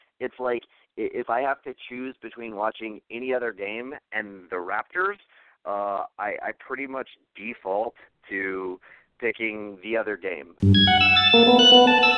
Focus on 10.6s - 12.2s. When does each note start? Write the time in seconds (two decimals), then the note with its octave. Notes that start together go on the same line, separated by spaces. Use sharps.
10.63 G2
10.74 G#6
10.87 F#5
11.01 E6
11.16 A6
11.34 A#3
11.47 B3
11.59 F#6
11.72 B3
11.87 A5
12.03 E6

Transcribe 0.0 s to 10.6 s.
it's like if I have to choose between watching any other game and the Raptors, uh, I, I pretty much default to picking the other game.